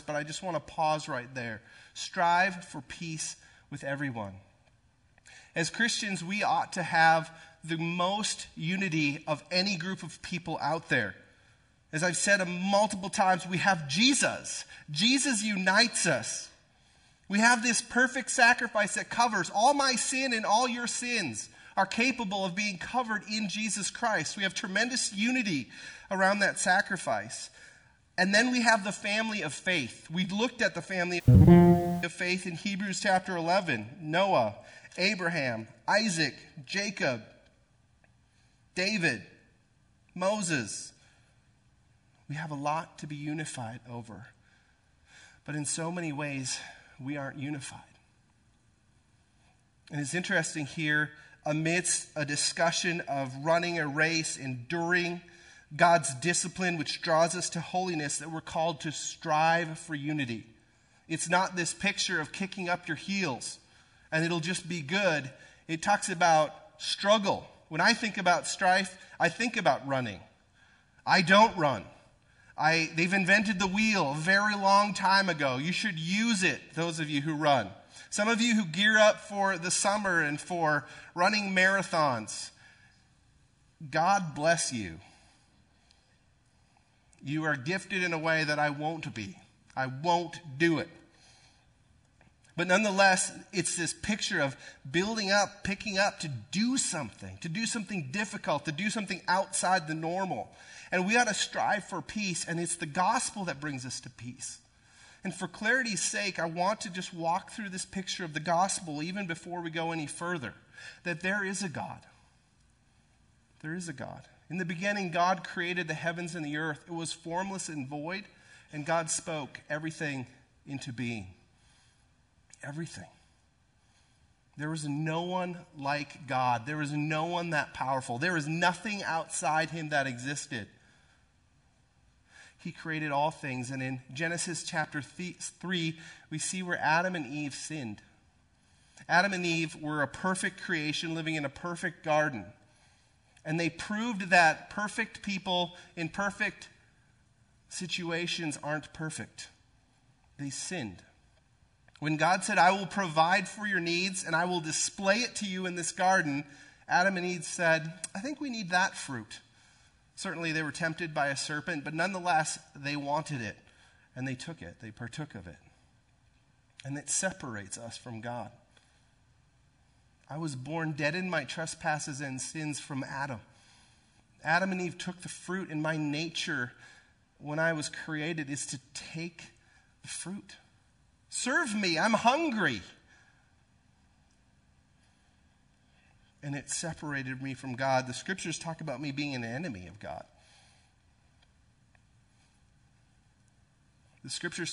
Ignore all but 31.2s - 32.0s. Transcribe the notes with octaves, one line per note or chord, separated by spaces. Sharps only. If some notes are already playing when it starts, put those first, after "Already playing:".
B2
F#2
D#3
F3